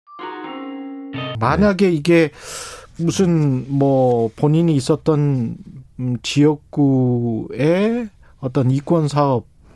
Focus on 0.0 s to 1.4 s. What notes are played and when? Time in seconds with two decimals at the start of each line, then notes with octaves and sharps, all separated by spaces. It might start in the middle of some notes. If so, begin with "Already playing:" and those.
0.07 D6
0.19 D#4 F4 F#4 G#4 A#4 A#5
0.44 C4 C#4 A#4 C5
1.14 C3 A4 D#5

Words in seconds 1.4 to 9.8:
만약에 네. 이게 무슨 뭐 본인이 있었던 음, 지역구의 어떤 이권 사업